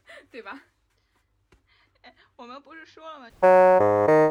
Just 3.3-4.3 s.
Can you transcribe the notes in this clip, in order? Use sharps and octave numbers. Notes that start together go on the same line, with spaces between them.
F#3
G#2
D#3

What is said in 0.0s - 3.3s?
对吧？哎， 我们不是说了吗？